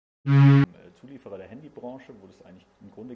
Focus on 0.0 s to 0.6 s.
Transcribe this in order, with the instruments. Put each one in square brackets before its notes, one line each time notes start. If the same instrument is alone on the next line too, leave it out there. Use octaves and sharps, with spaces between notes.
[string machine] C#3